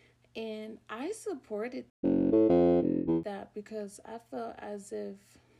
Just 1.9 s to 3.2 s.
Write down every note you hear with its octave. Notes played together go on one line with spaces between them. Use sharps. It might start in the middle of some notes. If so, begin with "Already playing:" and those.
F#1
A2
F2
F1
E2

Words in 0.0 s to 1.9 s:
And I supported